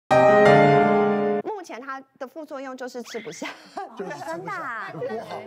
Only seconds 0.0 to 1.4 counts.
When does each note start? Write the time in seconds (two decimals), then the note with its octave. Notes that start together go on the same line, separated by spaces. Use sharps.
0.11 C3 D#5 G5
0.28 G#3
0.45 D3 D5 F5
0.64 G#3
0.81 G#3